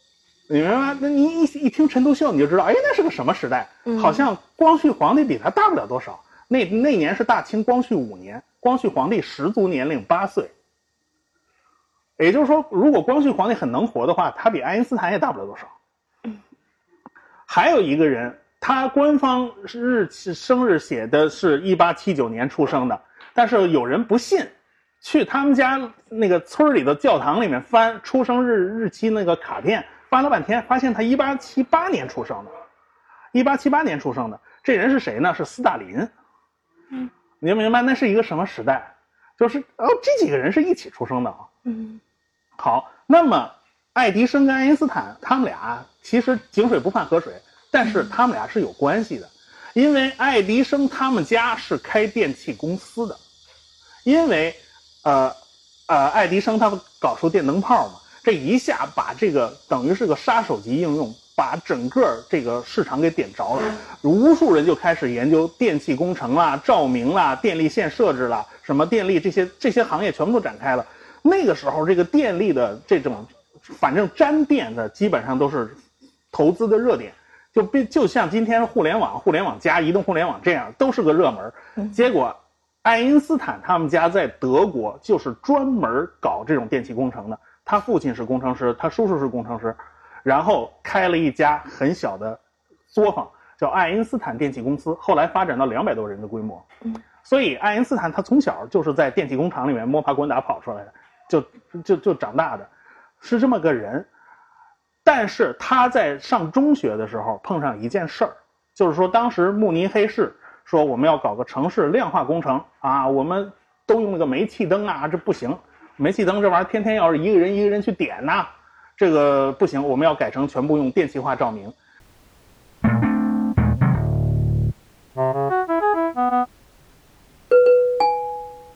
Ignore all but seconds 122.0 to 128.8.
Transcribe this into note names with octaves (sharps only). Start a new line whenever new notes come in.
A#2 G#3 A3
A3 C4 D4
D#2 A#2 G#3 A3
C3 D#3 F#3 G#3
D1
C3
C#3
F#4
E4
G#4
E4
B3
B3
B4
B4
G#5